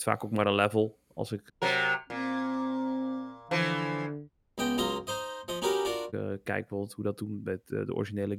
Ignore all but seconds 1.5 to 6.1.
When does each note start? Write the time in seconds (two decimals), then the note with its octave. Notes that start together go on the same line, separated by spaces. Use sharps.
1.62 C3 F#3 A#4
2.10 A#2 C4
3.51 D3 E3 F3
4.58 C#2 B3 D#5 G5
4.78 C#2 F#3 F4 D#5 A#5 C6
5.07 D#4 C5 D#5
5.48 F3 D#5
5.62 C#4 D#4 F#4 G4 A#4 B4
5.85 D4 F4 F#4 A#4